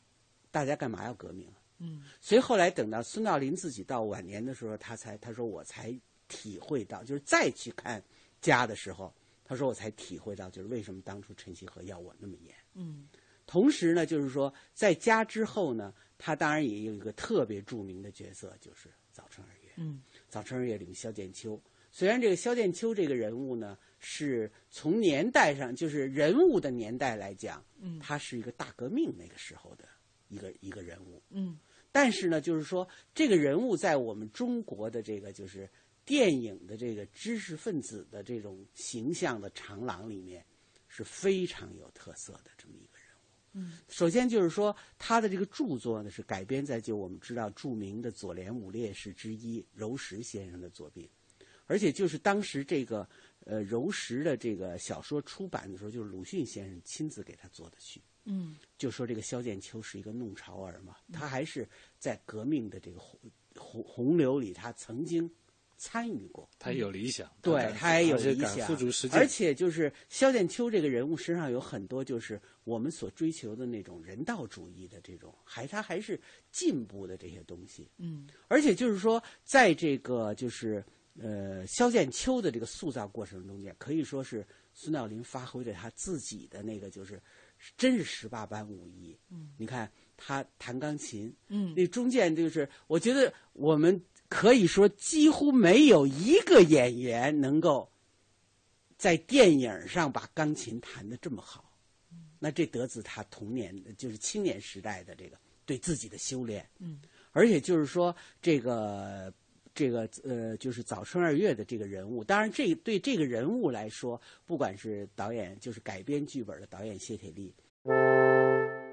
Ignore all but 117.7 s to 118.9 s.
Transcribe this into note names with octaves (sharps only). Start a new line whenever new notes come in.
C3 A4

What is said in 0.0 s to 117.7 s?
大家干嘛要革命啊？嗯所以后来等到孙道临自己到晚年的时候，他才他说我才体会到，就是再去看家的时候，他说我才体会到，就是为什么当初陈锡和要我那么严。嗯同时呢，就是说在家之后呢，他当然也有一个特别著名的角色，就是早春二月。嗯早春二月里面萧剑秋，虽然这个萧剑秋这个人物呢，是从年代上就是人物的年代来讲，嗯他是一个大革命那个时候的一个一个人物。嗯但是呢，就是说这个人物在我们中国的这个就是电影的这个知识分子的这种形象的长廊里面，是非常有特色的这么一个人。嗯。首先就是说，他的这个著作呢是改编在就我们知道著名的左联五烈士之一柔石先生的作品，而且就是当时这个呃柔石的这个小说出版的时候，就是鲁迅先生亲自给他做的序，嗯。就说这个萧剑秋是一个弄潮儿嘛，他还是在革命的这个洪洪洪流里，他曾经参与过。他有理想，对，他也有理想，付诸实践，而且就是萧剑秋这个人物身上有很多就是我们所追求的那种人道主义的这种，还他还是进步的这些东西。嗯而且就是说，在这个就是呃萧剑秋的这个塑造过程中间，可以说是孙道临发挥了他自己的那个就是真是十八般武艺。嗯你看他弹钢琴，嗯那中间就是我觉得我们可以说几乎没有一个演员能够在电影上把钢琴弹得这么好。那这得自他童年就是青年时代的这个对自己的修炼。嗯而且就是说，这个这个呃，就是早春二月的这个人物，当然这对这个人物来说，不管是导演就是改编剧本的导演谢铁骊，